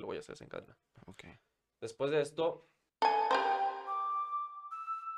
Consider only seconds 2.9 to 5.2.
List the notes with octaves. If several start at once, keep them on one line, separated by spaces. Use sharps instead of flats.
A4 G#5
G4 A#4 C5 G5
D6
E6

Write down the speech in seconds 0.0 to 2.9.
y luego ya se desencadena. Ok. Después de esto,